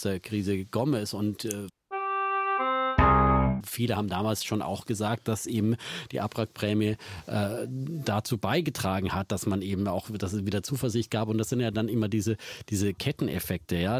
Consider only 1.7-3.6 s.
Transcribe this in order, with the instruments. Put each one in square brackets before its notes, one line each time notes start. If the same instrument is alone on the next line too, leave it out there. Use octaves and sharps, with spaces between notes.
[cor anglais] G4
C4
[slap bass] C2 [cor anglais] G#4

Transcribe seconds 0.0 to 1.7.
der Krise gekommen ist und äh,